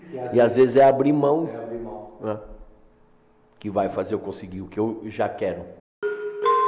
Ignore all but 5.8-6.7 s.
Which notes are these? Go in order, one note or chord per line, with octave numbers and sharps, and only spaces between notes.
G#4
G#4 A#4 C6